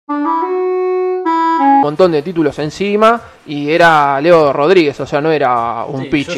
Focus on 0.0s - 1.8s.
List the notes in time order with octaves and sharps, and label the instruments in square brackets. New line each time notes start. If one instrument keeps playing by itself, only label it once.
[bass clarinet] D4
E4
F#4
E4
C#4